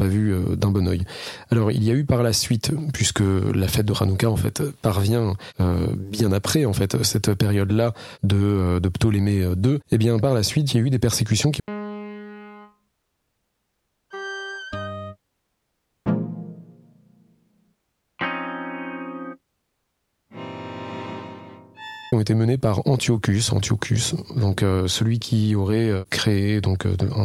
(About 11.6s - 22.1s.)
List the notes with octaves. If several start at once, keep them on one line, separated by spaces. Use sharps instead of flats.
G#3
G4 G6
G2 D#5
A#2 D3 E3 F3 G#3 A#3
F3 C4 C#4 D#4
G2 A#2 E3 G3 C4 D#4
A5 A#5 A6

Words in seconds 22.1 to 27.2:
ont été menées par Antiochus, Antiochus, donc euh, celui qui aurait euh, créé donc un